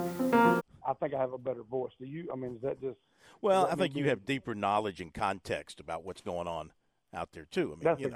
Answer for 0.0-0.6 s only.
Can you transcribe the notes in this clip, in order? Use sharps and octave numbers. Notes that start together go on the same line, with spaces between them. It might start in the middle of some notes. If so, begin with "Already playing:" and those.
Already playing: F3
C4
A#3
F3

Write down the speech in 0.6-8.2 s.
I think I have a better voice. Do you? I mean, is that just? Well, I think you have deeper knowledge and context about what's going on out there too. I mean, That's a know.